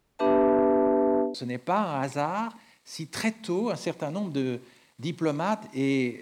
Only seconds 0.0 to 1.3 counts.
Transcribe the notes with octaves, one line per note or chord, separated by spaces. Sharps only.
B3 D4 G4 B4 E5 A5